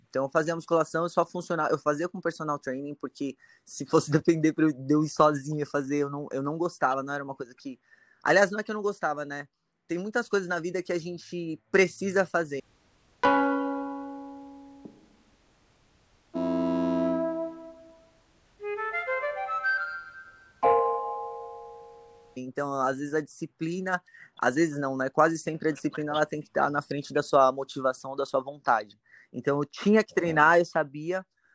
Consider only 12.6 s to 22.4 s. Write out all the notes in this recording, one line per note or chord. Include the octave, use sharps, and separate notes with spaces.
C#4 B4
F2 E4
G#4
A4
F5
C5
D5
G5
E6
G6
F6
A#4 C5 D#5 F5 G#5 C6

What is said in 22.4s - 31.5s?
Então, às vezes a disciplina, às vezes não, né? Quase sempre a disciplina ela tem que estar na frente da sua motivação, da sua vontade. Então, eu tinha que treinar, eu sabia,